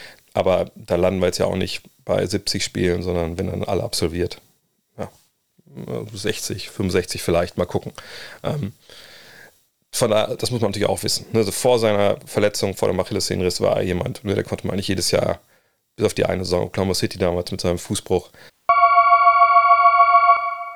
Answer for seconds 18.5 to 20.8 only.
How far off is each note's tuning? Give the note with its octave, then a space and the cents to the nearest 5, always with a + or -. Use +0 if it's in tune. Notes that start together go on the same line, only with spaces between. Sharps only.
F5 -15 C#6 +25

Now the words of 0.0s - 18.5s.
Aber da landen wir jetzt ja auch nicht bei 70 Spielen, sondern wenn dann alle absolviert. 60, 65 vielleicht, mal gucken. Ähm, von da, das muss man natürlich auch wissen. Also vor seiner Verletzung, vor dem Achillessehnenriss war er jemand, ne, der konnte man eigentlich jedes Jahr, bis auf die eine Saison, Oklahoma City damals mit seinem Fußbruch,